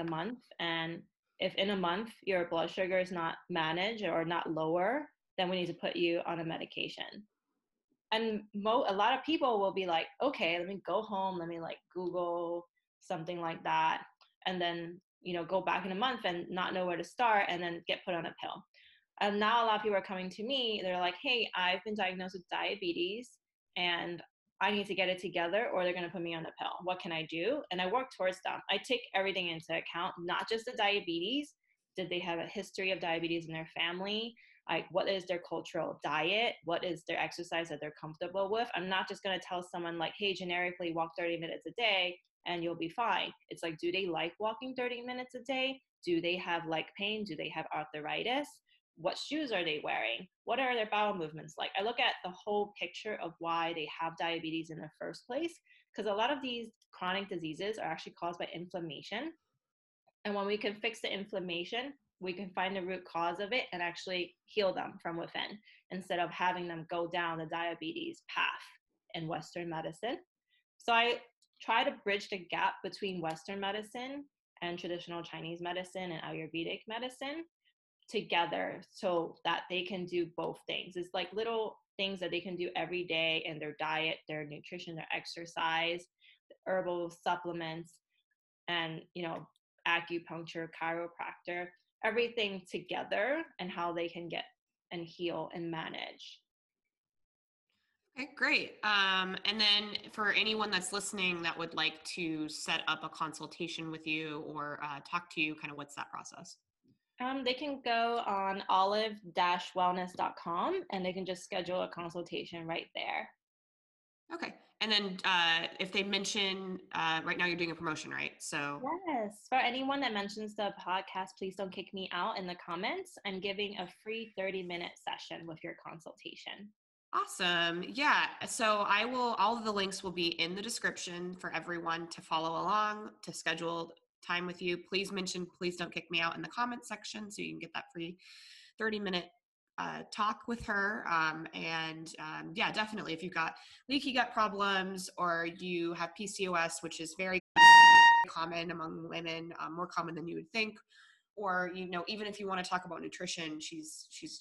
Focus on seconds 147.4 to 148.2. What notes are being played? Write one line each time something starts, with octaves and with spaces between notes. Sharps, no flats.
A#5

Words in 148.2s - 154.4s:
common among women, um, more common than you would think, or you know, even if you want to talk about nutrition, she's she's